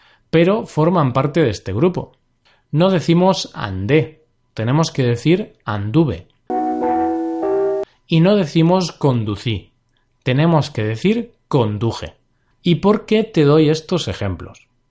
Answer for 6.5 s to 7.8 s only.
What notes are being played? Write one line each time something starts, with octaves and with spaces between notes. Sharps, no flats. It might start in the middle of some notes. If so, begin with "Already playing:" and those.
Already playing: B3 D#4 F#4 B4 F#5
E4 B4 F#5 A5
G4 D#5 G5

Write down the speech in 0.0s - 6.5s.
pero forman parte de este grupo. No decimos andé, tenemos que decir anduve.